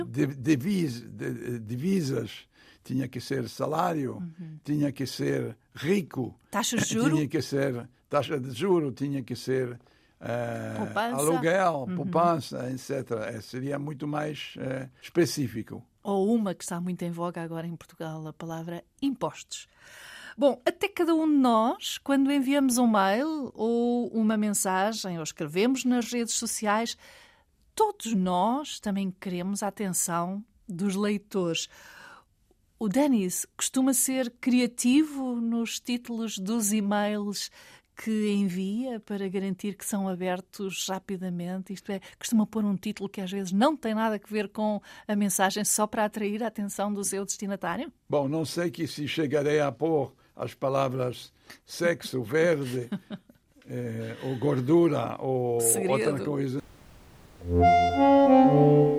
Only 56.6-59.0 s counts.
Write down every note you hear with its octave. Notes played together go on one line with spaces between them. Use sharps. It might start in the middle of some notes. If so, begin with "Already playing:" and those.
F2
F5
C#4
C4
D3